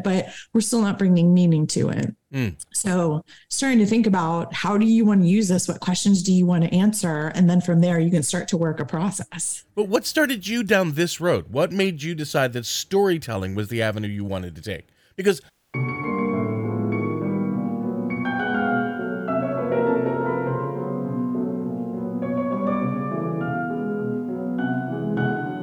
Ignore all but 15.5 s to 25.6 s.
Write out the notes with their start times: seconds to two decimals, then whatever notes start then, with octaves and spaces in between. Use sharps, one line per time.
15.74 D3 C#6 C#7
15.88 C#6 C#7
16.03 G3 A#3 C6 C7
16.18 C#6 C#7
16.33 A2
16.63 F3 G#3 B3
16.92 D#3 C#6 C#7
17.21 G3 B3
17.52 A#2
17.81 F#3 B3
18.10 B2 C#6 C#7
18.25 G5 G6
18.39 G#3 B3 F#5 F#6
18.54 F5 F6
18.69 B2
18.99 F#3 A3
19.28 C3 E5 E6
19.42 C#5 C#6
19.57 F3 A#3 B4 B5
19.72 A#4 A#5
19.87 C3 A4 A5
20.06 A#4 A#5
20.16 F3 A3
20.26 B4 B5
20.46 C#3 C5 C6
20.76 F#3 B3
21.05 B2
21.35 F#3 A3
21.63 A#2
21.93 F#3 B3
22.22 B2 C#5 C#6
22.37 C#5 C#6
22.52 G3 B3 C#5 C#6
22.67 D5 D6
22.81 C#3
23.11 E3 A3
23.40 B2 F5 F6
23.70 G#3 B3
23.99 B2
24.28 F#3 B3
24.58 C3 F#5 F#6
24.88 E3 G#3
25.17 D3 F#5 F#6
25.47 F#3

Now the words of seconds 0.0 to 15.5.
but we're still not bringing meaning to it. Mm. so starting to think about how do you want to use this? What questions do you want to answer? And then from there you can start to work a process. But what started you down this road? What made you decide that storytelling was the avenue you wanted to take? Because